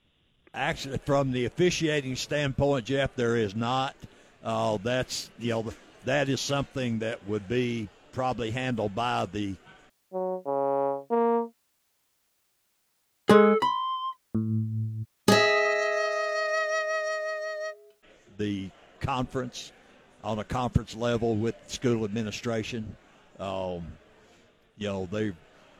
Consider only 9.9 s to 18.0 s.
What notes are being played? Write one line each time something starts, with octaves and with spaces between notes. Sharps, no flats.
F#3
C#3
A#3
G#3 G#4 A4
B5 C6
A2
G#4 D#5 E5